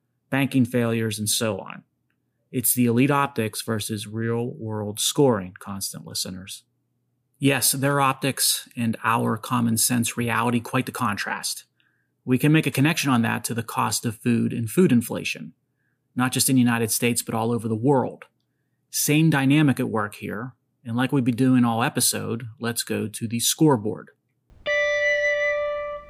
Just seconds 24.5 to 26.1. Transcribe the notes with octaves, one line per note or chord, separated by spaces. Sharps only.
D5 B6